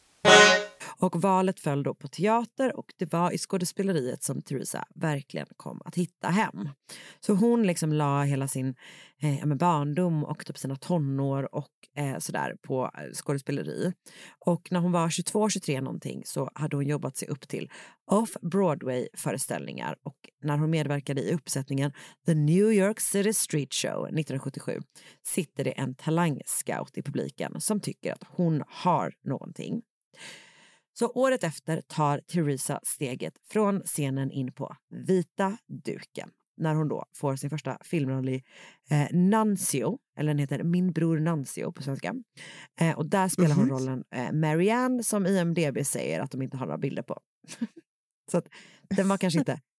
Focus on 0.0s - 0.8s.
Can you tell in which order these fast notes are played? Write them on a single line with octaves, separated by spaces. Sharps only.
G#3 F#3 C#4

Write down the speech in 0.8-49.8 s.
Och valet föll då på teater och det var i skådespeleriet som Theresa verkligen kom att hitta hem. Så hon liksom la hela sin eh, barndom och typ sina tonår och eh, sådär på eh, skådespeleri. Och när hon var 22-23 någonting så hade hon jobbat sig upp till off-Broadway-föreställningar och när hon medverkade i uppsättningen The New York City Street Show 1977 sitter det en talang talangscout i publiken som tycker att hon har någonting. Så året efter tar Teresa steget från scenen in på vita duken när hon då får sin första filmroll i eh, Nancio, eller den heter Min bror Nancio på svenska. Eh, och där spelar hon Mhm. rollen eh, Marianne som IMDB säger att de inte har några bilder på. så att den var kanske inte